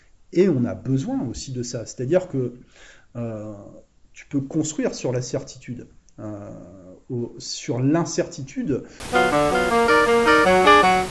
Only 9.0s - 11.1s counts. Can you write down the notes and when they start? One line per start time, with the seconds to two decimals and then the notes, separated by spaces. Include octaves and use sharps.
9.12 F#3 B3 F4
9.31 D3
9.50 F#3 B3 F4
9.69 A#3
9.87 D#4 A#4 D5
10.06 A#3
10.25 D#4 A#4 D5
10.45 F#3
10.64 D4 G#4 D5
10.82 F#3